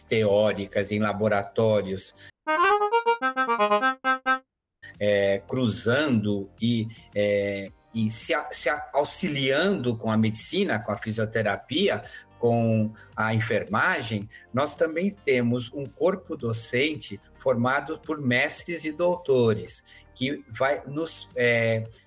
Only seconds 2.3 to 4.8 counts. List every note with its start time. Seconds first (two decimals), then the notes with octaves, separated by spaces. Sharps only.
2.47 D#4
2.57 F4
2.64 G4
2.70 G#4
2.80 G#4
2.92 A#4
3.07 A#4
3.22 C4
3.37 C4
3.48 A#3
3.59 G#3
3.70 G#3
3.81 C4
4.05 C4
4.27 C4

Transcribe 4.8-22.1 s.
é, cruzando e é, e se, se auxiliando com a medicina, com a fisioterapia, com a enfermagem, nós também temos um corpo docente formado por mestres e doutores, que vai nos é,